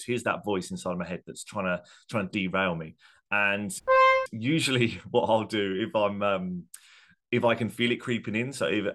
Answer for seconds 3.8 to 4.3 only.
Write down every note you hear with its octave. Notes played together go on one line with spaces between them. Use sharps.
C5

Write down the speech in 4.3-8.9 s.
usually, what I'll do if I'm um, if I can feel it creeping in, so if,